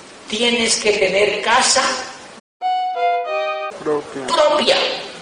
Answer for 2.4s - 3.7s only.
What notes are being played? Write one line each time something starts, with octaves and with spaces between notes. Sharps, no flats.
F#5
B4 F5
G4 D#5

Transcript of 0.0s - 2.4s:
tienes que tener casa